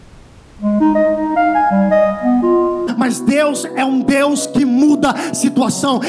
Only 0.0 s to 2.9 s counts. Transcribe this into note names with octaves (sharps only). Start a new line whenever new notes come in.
G#3
D#4
D#5
D#4
F5
G#5
G3
D#5
B3
F4